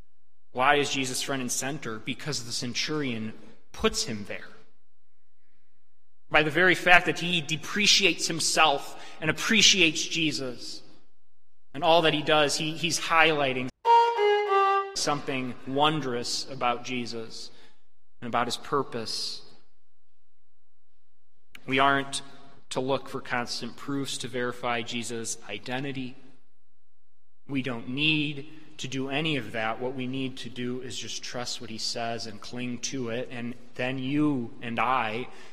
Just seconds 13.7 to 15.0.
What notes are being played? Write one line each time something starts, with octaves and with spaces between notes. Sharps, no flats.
A#4
G#4
G4